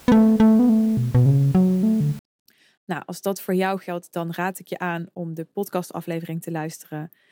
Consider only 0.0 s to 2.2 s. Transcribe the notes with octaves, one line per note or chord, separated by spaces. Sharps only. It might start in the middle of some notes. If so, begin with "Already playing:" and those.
B3
A3
A3
B3
A3
B2
B2
C#3
F#3
A3
D3